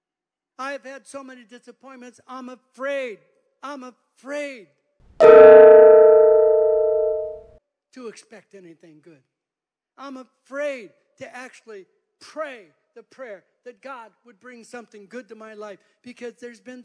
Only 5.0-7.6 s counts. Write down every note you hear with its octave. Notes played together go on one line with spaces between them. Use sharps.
A4 A#4 D#5 E5